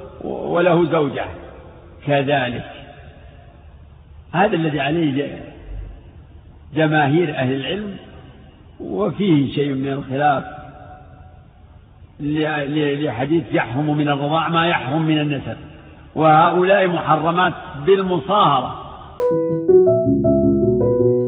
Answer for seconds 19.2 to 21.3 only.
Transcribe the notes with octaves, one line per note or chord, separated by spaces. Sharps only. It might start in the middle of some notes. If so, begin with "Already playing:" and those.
Already playing: B4
E3
E3
F#3 F#4
B2 E5
C#2
C#2 E5
C#2
B2
B2 B4
B2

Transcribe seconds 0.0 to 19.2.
وله زوجة. كذلك. هذا الذي عليه جماهير أهل العلم وفيه شيء من الخلاف. لحديث يحرم من الرضاع ما يحرم من النسب. وهؤلاء محرمات بالمصاهرة.